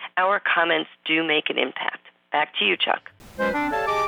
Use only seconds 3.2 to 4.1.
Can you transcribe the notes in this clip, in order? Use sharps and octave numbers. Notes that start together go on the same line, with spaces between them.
F#3 G#3 C#4 F4 B4 C5
C4 D4
G4 A4 C#5 D5 F5 A5
G4 G#4 D#5 A5 D6